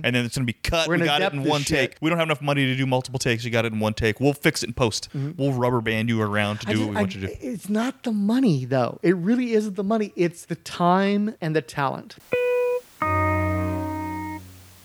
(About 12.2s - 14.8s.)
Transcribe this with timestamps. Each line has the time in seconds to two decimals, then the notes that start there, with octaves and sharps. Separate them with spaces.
12.33 B4
13.02 F#2 D#4 D#6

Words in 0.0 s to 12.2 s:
and then it's going to be cut. We're We got it in one shit. take. We don't have enough money to do multiple takes. You got it in one take. We'll fix it in post. Mhm. We'll rubber band you around to do just- what we I- want you to do. It's not the money though. It really isn't the money. It's the time and the talent.